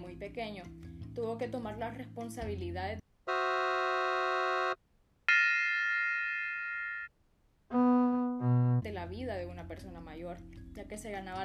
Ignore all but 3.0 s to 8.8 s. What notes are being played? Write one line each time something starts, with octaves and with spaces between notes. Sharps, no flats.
F#4 C5 E5 D#6 F6
F6 A6 A#6 C7 D#7 E7
B3
B2